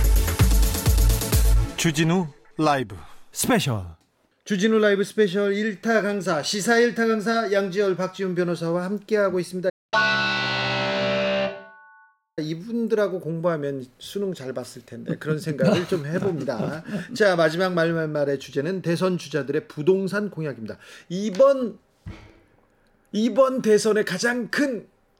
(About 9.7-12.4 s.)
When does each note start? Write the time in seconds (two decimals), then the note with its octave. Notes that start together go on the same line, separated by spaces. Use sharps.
9.94 G3 E5 A5 C#6 F#6